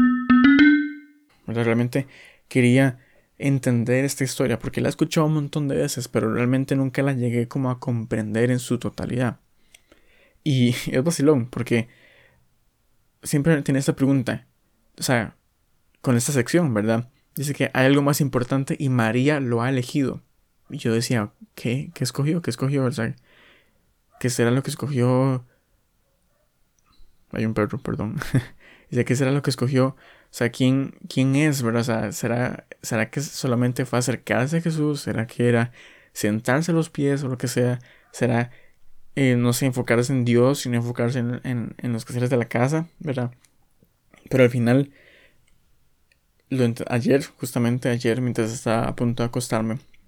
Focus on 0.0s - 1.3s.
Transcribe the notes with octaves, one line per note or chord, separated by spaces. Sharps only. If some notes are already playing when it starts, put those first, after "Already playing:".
Already playing: B3
B3
C#4
D4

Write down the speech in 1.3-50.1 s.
¿verdad? Realmente quería entender esta historia porque la he escuchado un montón de veces, pero realmente nunca la llegué como a comprender en su totalidad. Y es vacilón porque siempre tiene esta pregunta o sea, con esta sección, ¿verdad? Dice que hay algo más importante y María lo ha elegido. Y yo decía, ¿qué? ¿Qué escogió? ¿Qué escogió? O sea, ¿qué será lo que escogió? Hay un perro, perdón. Dice, ¿qué será lo que escogió? O sea, ¿quién, quién es, verdad? O sea, ¿será, ¿será que solamente fue acercarse a Jesús? ¿Será que era sentarse a los pies o lo que sea? ¿Será, eh, no sé, enfocarse en Dios, sino enfocarse en, en, en los quehaceres de la casa, verdad? Pero al final, ayer, justamente ayer, mientras estaba a punto de acostarme,